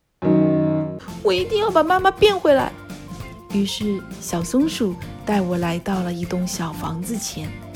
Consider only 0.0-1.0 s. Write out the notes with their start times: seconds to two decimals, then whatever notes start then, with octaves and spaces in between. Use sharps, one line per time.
0.22 F#2 D#3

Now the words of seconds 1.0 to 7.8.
我一定要把妈妈变回来。于是，小松鼠带我来到了一栋小房子前，